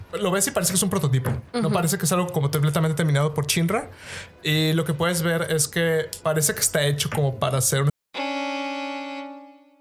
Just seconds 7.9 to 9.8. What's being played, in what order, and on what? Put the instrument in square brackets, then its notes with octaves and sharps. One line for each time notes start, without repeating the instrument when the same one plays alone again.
[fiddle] C#4 D4